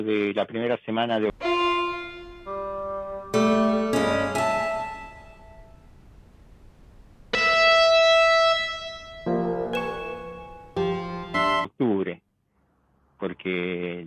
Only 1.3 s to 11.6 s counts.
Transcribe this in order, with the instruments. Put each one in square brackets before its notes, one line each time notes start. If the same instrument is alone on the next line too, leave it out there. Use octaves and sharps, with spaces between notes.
[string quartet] F4
[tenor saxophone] G3
[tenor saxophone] G3 [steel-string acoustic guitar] A3
[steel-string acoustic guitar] G2 C#4 [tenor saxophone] G#3
[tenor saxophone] E5 [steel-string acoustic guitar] G#5 A5
[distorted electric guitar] E5
[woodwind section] C2 [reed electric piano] F3 A#3
[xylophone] B4 E7 [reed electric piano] G#5 C#6
[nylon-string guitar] F3 [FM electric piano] G4
[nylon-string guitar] D4 [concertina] E5 C6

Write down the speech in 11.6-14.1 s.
octubre, porque